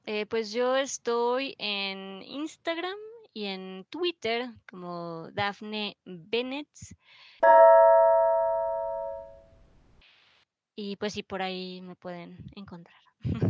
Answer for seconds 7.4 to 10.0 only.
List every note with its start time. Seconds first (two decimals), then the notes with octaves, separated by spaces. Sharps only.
7.43 C#5 E5 A#5 G#6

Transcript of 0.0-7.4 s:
Eh, pues yo estoy en Instagram y en Twitter como Dafne Bennett.